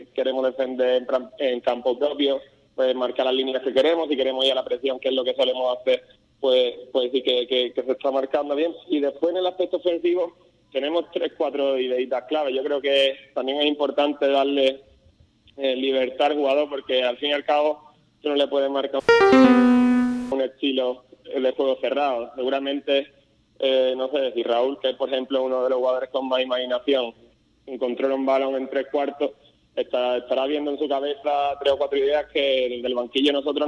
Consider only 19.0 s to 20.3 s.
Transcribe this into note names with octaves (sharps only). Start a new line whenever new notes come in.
A#4
G4
C4
B3